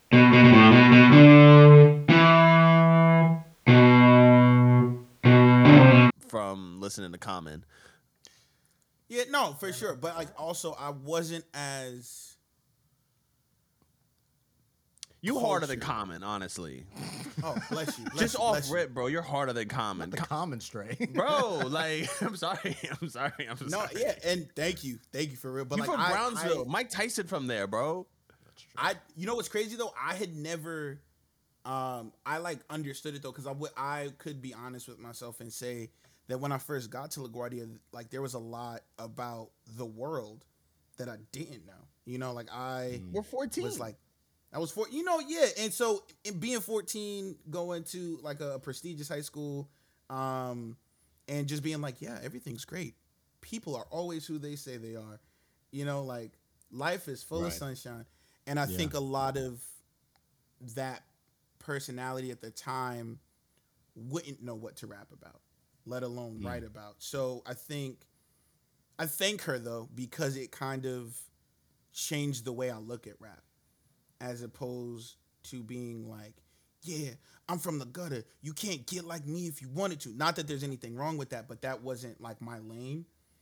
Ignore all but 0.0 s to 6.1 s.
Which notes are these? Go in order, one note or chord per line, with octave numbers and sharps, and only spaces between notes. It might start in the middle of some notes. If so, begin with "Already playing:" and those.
B2
B2
B2
A2
B2
B2
D3
E3
B2
B2
D3
C3
B2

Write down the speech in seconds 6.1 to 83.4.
from listening to Common. Yeah, no, for sure. But like, also, I wasn't as You harder than Culture. Common, honestly. oh bless you, bless Just you, off bless you. rip, bro. You're harder than Common, the common stray. bro. Like, I'm sorry, I'm sorry, I'm No, sorry. yeah, and thank you, thank you for real. But You like, from I- Brownsville? I- Mike Tyson from there, bro. I you know what's crazy though? I had never um I like understood it though cuz I would I could be honest with myself and say that when I first got to LaGuardia like there was a lot about the world that I didn't know. You know, like I We're 14. was like I was four, you know, yeah. And so in being 14, going to like a prestigious high school, um, and just being like, yeah, everything's great. People are always who they say they are. You know, like life is full of sunshine. And I Yeah. think a lot of that personality at the time wouldn't know what to rap about, let alone write about. So I think I thank her though, because it kind of changed the way I look at rap as opposed to being like, yeah, I'm from the gutter. You can't get like me if you wanted to. Not that there's anything wrong with that, but that wasn't like my lane.